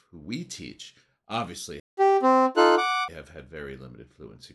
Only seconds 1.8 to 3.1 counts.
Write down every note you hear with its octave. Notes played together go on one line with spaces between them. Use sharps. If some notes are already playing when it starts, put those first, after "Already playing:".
G4
C4
D#4 F4 A4 F#6
F#5 D6